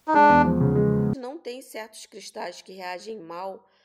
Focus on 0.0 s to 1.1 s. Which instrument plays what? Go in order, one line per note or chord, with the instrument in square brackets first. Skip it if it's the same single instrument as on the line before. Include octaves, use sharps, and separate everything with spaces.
[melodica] D#4
[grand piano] G#3 [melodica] D4
[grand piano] E2
F3
C#3
G#3